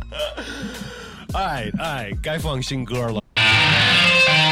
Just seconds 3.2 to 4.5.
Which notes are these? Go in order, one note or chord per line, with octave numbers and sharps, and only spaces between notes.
A2
G2 D#3
G2 B3
F3
C5
D#3 G5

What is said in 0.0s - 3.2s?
哎哎，该放新歌了。